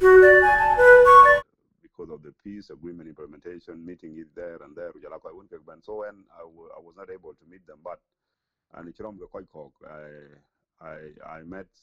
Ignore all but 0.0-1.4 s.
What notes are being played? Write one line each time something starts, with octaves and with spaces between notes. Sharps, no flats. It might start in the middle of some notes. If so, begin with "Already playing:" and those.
F#4
D5
G#5
A5
B4
C#6
D5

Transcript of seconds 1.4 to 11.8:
because of the peace agreement implementation meeting is there and there jala ko won ke ban so when I, w- I was not able to meet them but and quite I I I met